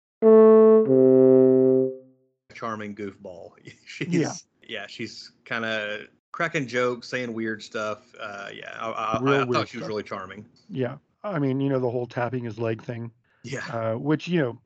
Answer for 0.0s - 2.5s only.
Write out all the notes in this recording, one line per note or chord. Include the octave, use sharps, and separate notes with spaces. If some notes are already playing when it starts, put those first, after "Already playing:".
A3
C3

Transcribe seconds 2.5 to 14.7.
charming goofball. she's Yeah. yeah, she's kind of cracking jokes, saying weird stuff. Uh, yeah, I, I, I thought she was stuff. really charming. Yeah. I mean, you know, the whole tapping his leg thing, Yeah, uh, which you know